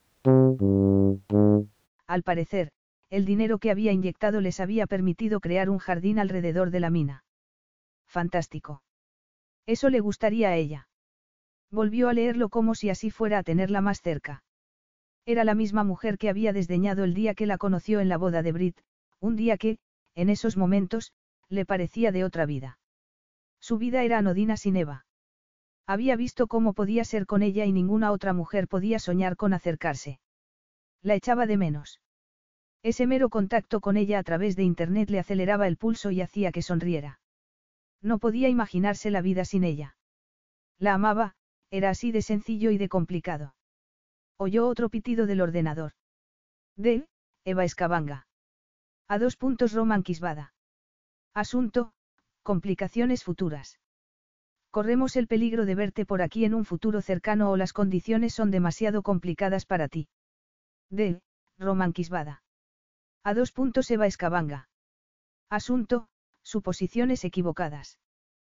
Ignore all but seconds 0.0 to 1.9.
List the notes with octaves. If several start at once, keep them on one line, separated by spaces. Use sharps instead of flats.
C3
G2
G#2